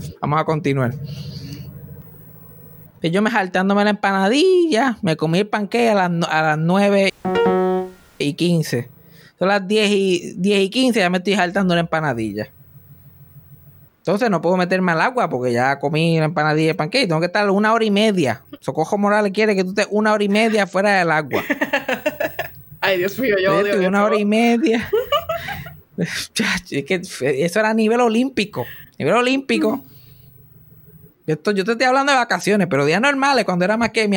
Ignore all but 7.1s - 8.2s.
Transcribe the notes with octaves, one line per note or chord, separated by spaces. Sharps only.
F#3
A#4
F#3